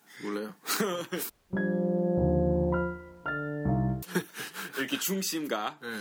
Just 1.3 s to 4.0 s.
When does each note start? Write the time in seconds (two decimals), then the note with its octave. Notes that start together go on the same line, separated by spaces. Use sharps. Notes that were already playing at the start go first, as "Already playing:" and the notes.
1.53 F3 G3 D4 G#6
2.17 D#2 D3
2.72 B5 F6
3.26 D3 F6 A6
3.65 C2 D#4 F5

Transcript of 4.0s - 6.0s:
이렇게 중심가, 네.